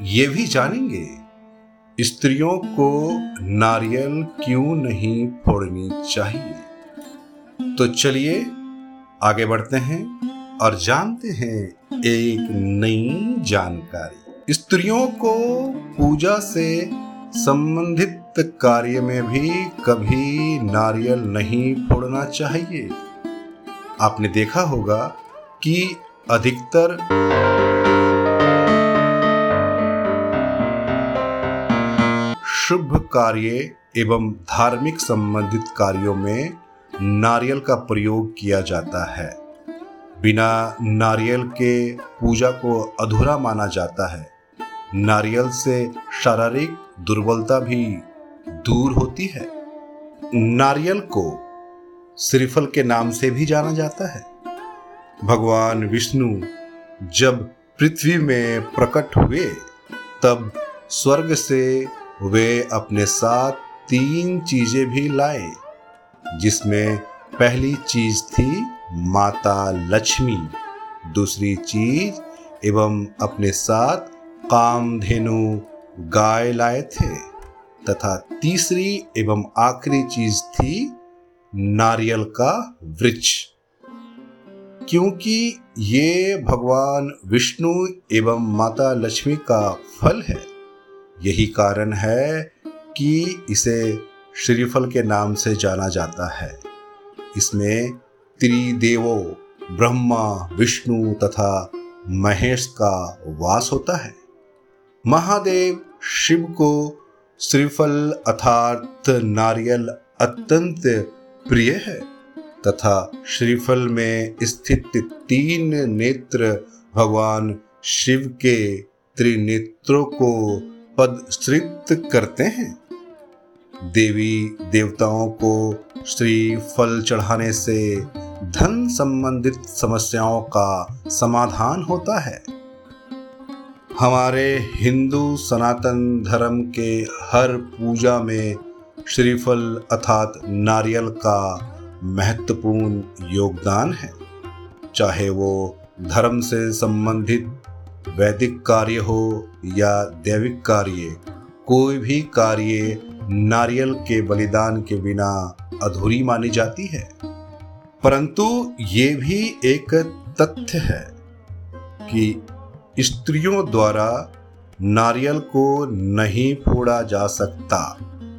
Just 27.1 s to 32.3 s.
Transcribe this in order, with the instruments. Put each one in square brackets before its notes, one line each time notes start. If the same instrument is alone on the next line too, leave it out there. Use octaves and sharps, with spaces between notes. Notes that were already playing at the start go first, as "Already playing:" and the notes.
Already playing: [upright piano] G2 [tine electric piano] A#4
[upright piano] G1
[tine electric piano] C5
A#4
[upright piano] G2
[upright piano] G2 [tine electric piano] A#4
[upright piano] G2
[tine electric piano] D#5
[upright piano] D3 [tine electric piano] D#5
[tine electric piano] F5
[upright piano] A3 [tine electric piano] D#5
[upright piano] D3 [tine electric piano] D#5
[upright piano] A3 [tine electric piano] D#5
[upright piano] G1 [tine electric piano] D5
[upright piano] A3
G2
C2
A#2
C2
C4
C2
A#2
A#2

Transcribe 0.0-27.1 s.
ये भी जानेंगे, स्त्रियों को नारियल क्यों नहीं फोड़नी चाहिए? तो चलिए आगे बढ़ते हैं और जानते हैं एक नई जानकारी। स्त्रियों को पूजा से संबंधित कार्य में भी कभी नारियल नहीं फोड़ना चाहिए। आपने देखा होगा कि अधिकतर